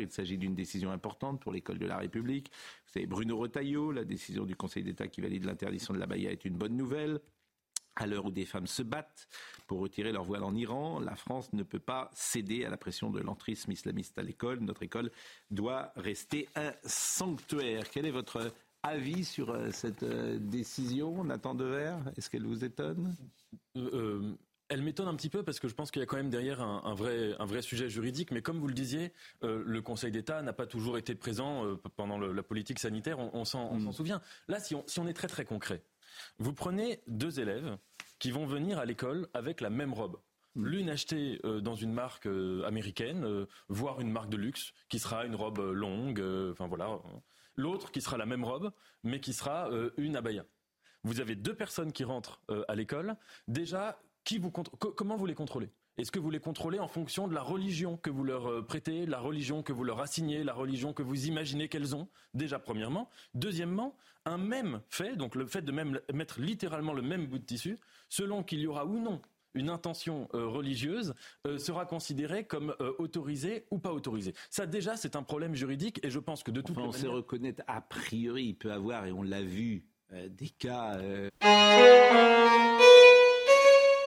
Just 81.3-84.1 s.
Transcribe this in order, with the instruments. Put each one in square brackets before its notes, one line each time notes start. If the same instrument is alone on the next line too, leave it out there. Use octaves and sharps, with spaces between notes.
[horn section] G#3 [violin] G#4
[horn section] B3
A#3
[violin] A#4
B4
C#5